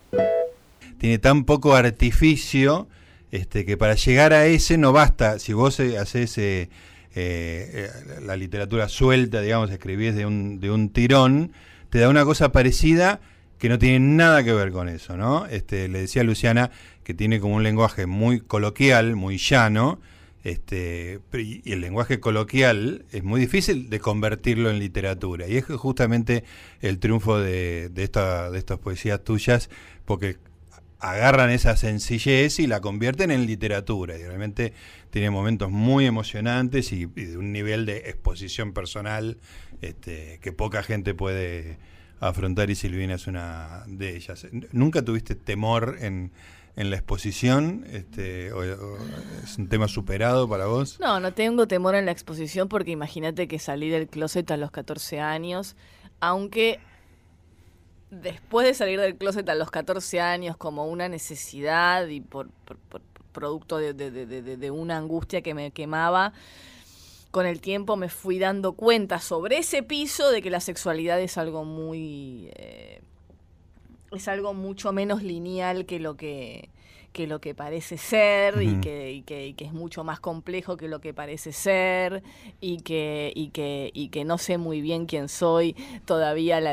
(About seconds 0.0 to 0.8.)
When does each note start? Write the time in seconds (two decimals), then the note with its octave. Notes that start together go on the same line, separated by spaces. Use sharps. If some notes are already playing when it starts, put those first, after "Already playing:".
0.13 B4
0.16 A4
0.18 E5
0.21 D#5
0.23 C#5